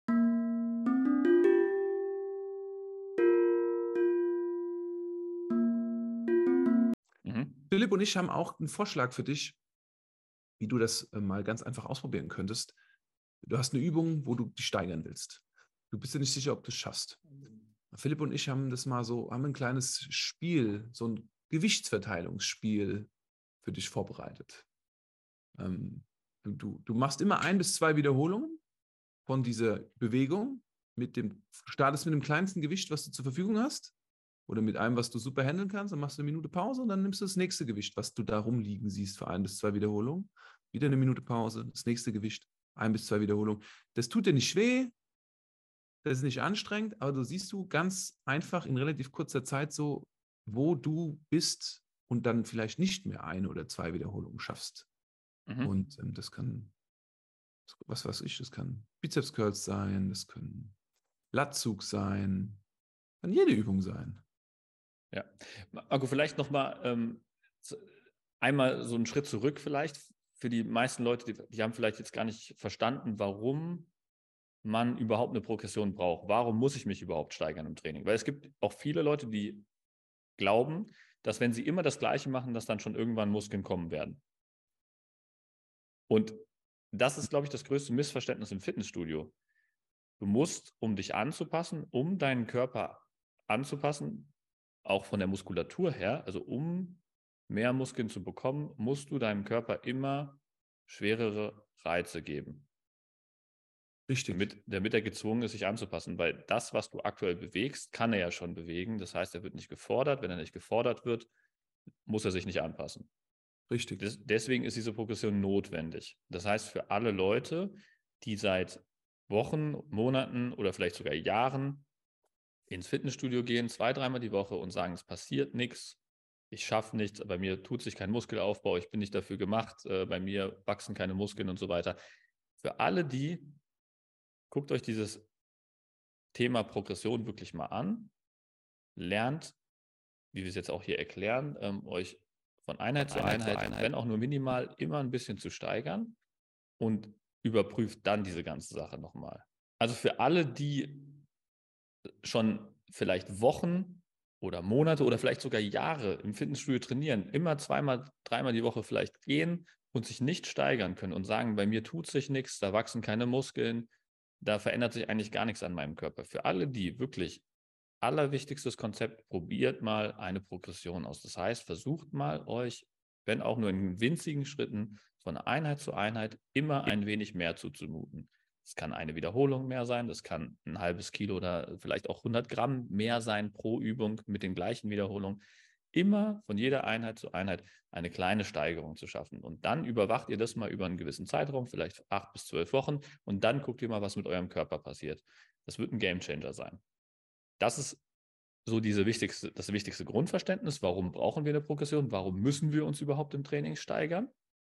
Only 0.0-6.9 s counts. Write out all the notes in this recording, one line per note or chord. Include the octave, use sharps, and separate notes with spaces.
A#3
C4
D4
F4
G4
F4 A#4
F4
A#3
F4
C4
A#3